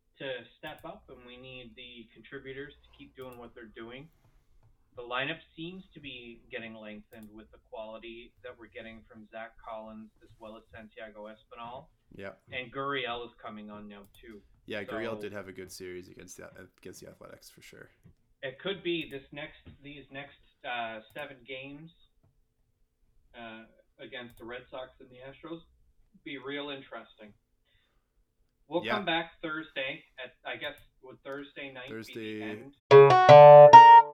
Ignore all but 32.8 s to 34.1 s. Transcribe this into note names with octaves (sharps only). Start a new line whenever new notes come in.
C#3
F#4
D3
A#4